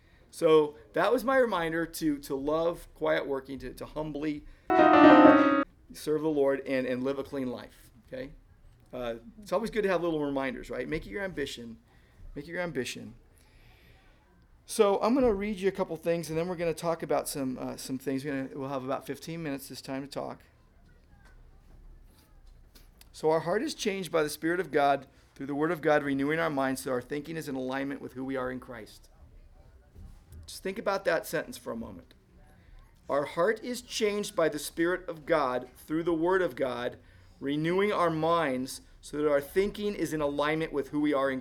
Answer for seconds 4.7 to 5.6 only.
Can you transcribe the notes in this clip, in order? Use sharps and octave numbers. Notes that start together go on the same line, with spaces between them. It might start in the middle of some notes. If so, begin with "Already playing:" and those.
Already playing: E4 F#4
D#4 F4
D4 E4
D#4
C4 D4
C#4 D#4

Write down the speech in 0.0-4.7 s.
So that was my reminder to, to love quiet working, to, to humbly